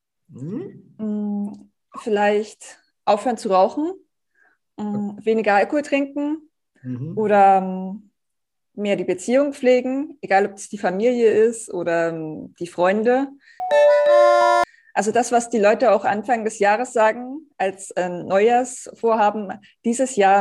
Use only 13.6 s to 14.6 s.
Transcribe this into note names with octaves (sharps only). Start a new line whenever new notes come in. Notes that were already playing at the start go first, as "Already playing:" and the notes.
Already playing: F#5
A4 D5
B4
F4 D5
B5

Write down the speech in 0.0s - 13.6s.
Mhm. Mm, vielleicht aufhören zu rauchen, mm, weniger Alkohol trinken mhm. oder mm, mehr die Beziehung pflegen, egal ob es die Familie ist oder die Freunde.